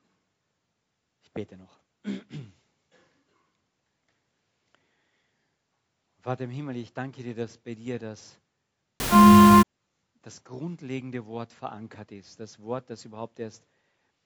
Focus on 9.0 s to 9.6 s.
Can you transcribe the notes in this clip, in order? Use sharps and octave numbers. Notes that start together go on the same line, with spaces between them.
G#3 F4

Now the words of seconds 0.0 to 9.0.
Ich bete noch. Vater im Himmel, ich danke dir, dass bei dir das,